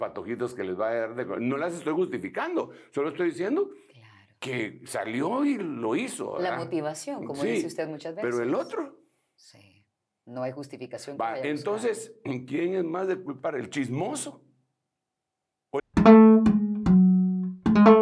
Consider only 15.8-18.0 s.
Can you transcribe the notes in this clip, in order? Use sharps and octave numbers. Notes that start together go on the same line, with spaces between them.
G#3
A3
G#3
F#3
A3
G#3
A3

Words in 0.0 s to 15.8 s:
patojitos que les va a dar de... No las estoy justificando, solo estoy diciendo claro. que salió y lo hizo. La motivación, como Sí, dice usted muchas veces. Pero el otro... Sí. No hay justificación. Va, entonces, ¿quién es más de culpar? ¿El chismoso o